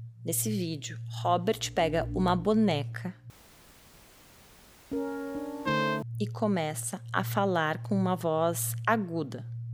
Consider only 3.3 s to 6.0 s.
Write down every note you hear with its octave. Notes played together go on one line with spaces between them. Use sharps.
C#4 A#4
D4
D3 A3 D#4 C5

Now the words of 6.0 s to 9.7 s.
e começa a falar com uma voz aguda,